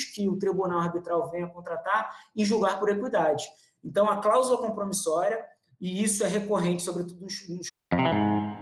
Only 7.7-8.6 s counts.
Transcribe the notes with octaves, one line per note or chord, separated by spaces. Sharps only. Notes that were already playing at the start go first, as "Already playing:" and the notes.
F2
C3
E3
G#2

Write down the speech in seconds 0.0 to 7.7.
que o tribunal arbitral venha contratar em julgar por equidade. Então, a cláusula compromissória, e isso é recorrente, sobretudo nos, nos